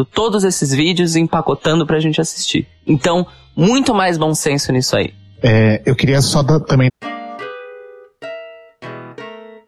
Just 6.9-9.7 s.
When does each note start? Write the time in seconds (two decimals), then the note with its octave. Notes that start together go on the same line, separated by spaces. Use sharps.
7.02 G#3 A#3 D4 D5 F5
7.39 G4 G#4 B4
8.22 A#4 E5
8.82 B2 E3 G3 G#3
9.18 A3 A#4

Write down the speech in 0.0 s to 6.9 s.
todos esses vídeos e empacotando para a gente assistir. Então, muito mais bom senso nisso aí. É, eu queria só da, também